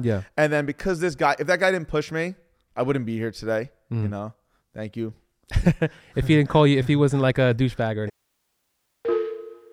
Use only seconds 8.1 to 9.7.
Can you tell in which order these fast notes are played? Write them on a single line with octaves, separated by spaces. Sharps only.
A#4 F4 A4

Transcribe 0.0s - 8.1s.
Yeah. And then because this guy, if that guy didn't push me, I wouldn't be here today. Mm. You know. Thank you. if he didn't call you, if he wasn't like a douchebag or anything.